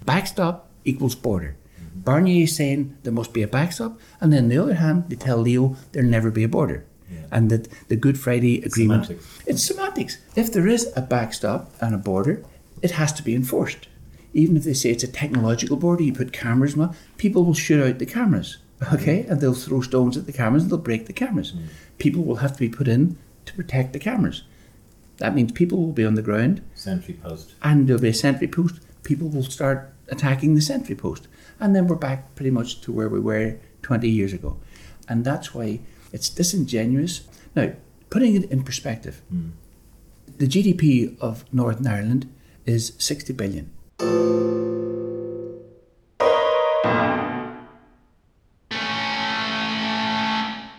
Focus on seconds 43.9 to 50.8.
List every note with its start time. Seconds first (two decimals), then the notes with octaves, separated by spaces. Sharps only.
43.99 A1 F3 A4
46.20 A#4 B4 C#5 D#5 C6
46.84 B1 F2 A#2
47.01 D2 B2
48.71 A3 C#4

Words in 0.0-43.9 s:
Backstop equals border. Barnier is saying there must be a backstop, and then on the other hand, they tell Leo there'll never be a border. Yeah. And that the Good Friday agreement Semantics. it's semantics. If there is a backstop and a border, it has to be enforced. Even if they say it's a technological border, you put cameras, people will shoot out the cameras, okay, mm-hmm. and they'll throw stones at the cameras and they'll break the cameras. Mm. People will have to be put in to protect the cameras. That means people will be on the ground Sentry post. and there'll be a sentry post. People will start attacking the sentry post. And then we're back pretty much to where we were 20 years ago. And that's why it's disingenuous. Now, putting it in perspective, mm. the GDP of Northern Ireland is 60 billion.